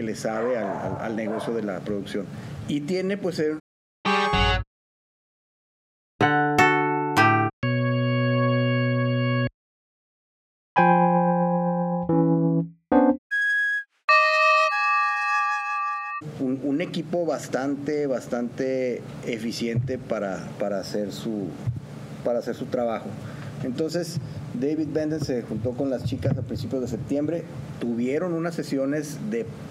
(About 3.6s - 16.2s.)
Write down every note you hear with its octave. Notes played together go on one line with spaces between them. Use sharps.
G3 G4 G#4 C#6
A1 F#2 F#3
D3 F#5
F#4 A4
A2 G4
B2 C#5
F3 C5 G5 G#5 B5
E3 C#4
B3 C#4 D4 C5
G#6
D#5 D6 A#6
G#5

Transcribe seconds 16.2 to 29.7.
un, un equipo bastante bastante eficiente para, para hacer su para hacer su trabajo entonces David Benden se juntó con las chicas a principios de septiembre tuvieron unas sesiones de